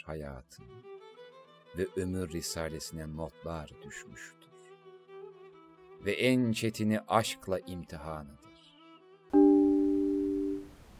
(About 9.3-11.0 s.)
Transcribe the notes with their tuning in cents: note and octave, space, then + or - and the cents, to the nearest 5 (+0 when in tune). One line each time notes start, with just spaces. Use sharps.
D4 +0 G4 +0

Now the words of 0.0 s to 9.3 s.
hayatın ve ömür risalesine notlar düşmüştür. Ve en çetini aşkla imtihanıdır.